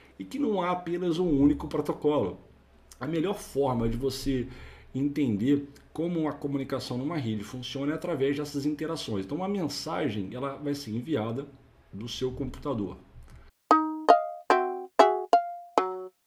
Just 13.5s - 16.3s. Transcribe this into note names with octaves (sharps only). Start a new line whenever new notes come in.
D#4
D#5 F5
C4 F#4 E5
F#4 G#4 E5
F5
F#3